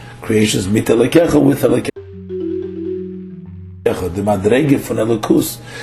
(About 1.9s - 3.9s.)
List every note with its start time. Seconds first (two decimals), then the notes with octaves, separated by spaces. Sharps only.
1.96 F#2 G4
2.13 F#3
2.29 F#3 F#4
2.40 E4
2.47 F#2 F#4
2.62 F#3 G4
2.76 F#2 E4
2.85 F#4
2.97 F#3
3.12 F#3
3.30 E3
3.46 F#2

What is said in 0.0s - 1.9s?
creations mit elekecha with